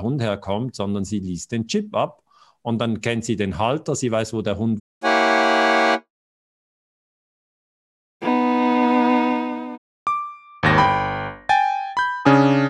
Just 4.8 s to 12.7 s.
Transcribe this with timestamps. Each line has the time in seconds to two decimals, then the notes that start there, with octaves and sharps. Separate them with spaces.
5.04 A#3 E4 G4 C#5 F#5 G#5
8.22 B3 D#4
10.07 D6
10.63 G#1 D#2 A#6
10.78 G1 G5 B5
11.49 G5 G#5 A6
11.97 B5 G6
12.25 C#3 C#4 D4 G#5 D#6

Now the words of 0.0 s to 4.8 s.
Hund herkommt, sondern sie liest den Chip ab und dann kennt sie den Halter, sie weiß, wo der Hund